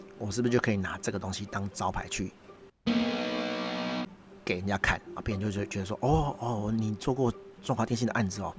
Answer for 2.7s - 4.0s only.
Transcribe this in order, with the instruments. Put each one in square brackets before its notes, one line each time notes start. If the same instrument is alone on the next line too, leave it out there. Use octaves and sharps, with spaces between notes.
[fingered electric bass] A#3 [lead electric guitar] B3 D#4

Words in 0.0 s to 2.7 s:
我是不是就可以拿这个东西当招牌去